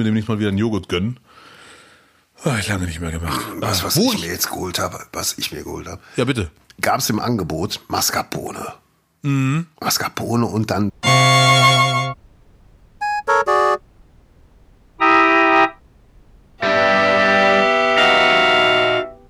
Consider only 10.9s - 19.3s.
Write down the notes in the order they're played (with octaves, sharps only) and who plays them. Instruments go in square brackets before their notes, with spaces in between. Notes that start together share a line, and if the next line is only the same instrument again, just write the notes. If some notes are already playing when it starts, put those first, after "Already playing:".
[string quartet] C3 F5 C#6
[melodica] G#5
A4 A#4 C#5
F#4 G#4 D5
[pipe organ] E4 G4 E5 G5 A#5 D#6
[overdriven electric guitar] G3 D4 [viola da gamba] B3 G4 [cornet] E5
[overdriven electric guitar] D#4 F#4 [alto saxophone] F5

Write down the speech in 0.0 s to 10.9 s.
demnächst mal wieder einen Joghurt gönnen. Ah, ich lange nicht mehr gemacht. Was, was Wo ich ich- mir jetzt geholt habe, was ich mir geholt habe, Ja, bitte. gab es im Angebot Mascarpone. Mhm. Mascarpone und dann